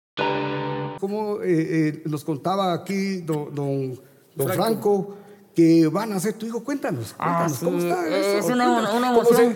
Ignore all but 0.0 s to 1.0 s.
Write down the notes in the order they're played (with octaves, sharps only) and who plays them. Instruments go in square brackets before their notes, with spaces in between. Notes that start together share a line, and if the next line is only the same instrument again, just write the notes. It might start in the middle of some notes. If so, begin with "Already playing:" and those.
[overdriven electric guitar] C#2 D3 [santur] G3 [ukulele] B4 A#5